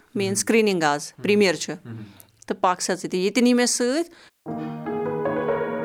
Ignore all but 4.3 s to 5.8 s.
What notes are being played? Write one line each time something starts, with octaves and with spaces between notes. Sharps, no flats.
D#3 A#3 D#4
D#3 A#3 D#4 G#4
G#4 B4
D#3 A#3 D#4 C#5
B4
A#4 C#5
D#3 A#3